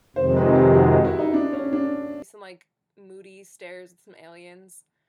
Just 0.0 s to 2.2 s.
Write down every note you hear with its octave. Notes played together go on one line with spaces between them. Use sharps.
F2 C3 D#3 G#3 C5
B4
G4
F#4
E4
D#4
D4
C#4
D4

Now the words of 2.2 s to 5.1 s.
some like moody stares with some aliens.